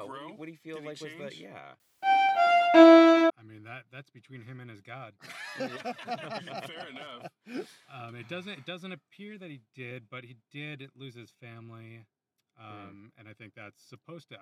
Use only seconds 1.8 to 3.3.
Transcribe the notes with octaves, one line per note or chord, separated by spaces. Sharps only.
G5
F5
E4